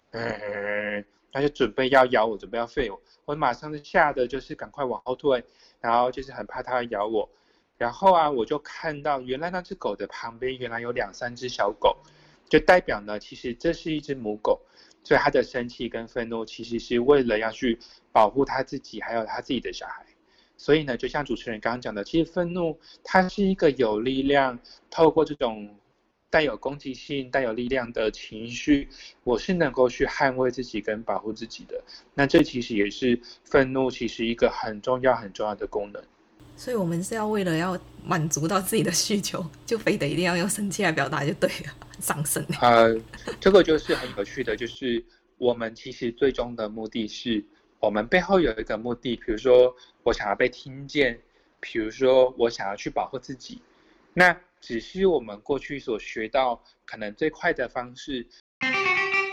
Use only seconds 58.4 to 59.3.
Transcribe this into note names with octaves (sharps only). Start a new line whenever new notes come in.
C4
G4
F#4
G4
G4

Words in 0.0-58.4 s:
嗯，他就准备要咬我，准备要吠我，我马上就吓得就是赶快往后退，然后就是很怕它咬我，然后啊，我就看到原来那只狗的旁边原来有两三只小狗，就代表呢，其实这是一只母狗，所以它的生气跟愤怒其实是为了要去保护它自己还有它自己的小孩，所以呢，就像主持人刚刚讲的，其实愤怒它是一个有力量，透过这种。带有攻击性、带有力量的情绪，我是能够去捍卫自己跟保护自己的。那这其实也是愤怒，其实一个很重要、很重要的功能。所以我们是要为了要满足到自己的需求，就非得一定要用生气来表达就对了，上升。呃，这个就是很有趣的，就是我们其实最终的目的是，我们背后有一个目的，比如说我想要被听见，比如说我想要去保护自己，那只是我们过去所学到可能最快的方式，